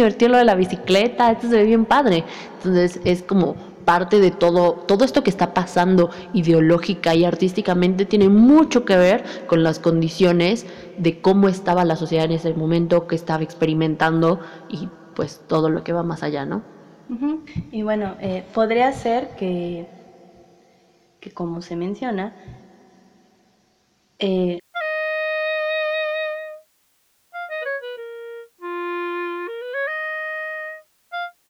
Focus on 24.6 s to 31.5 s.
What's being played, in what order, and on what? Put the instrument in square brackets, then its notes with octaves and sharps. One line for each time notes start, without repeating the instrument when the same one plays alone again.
[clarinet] F5
D#5
F5
D#5
B4
C#5
B4
A#4
F4
A#4
B4
C#5
D#5
F5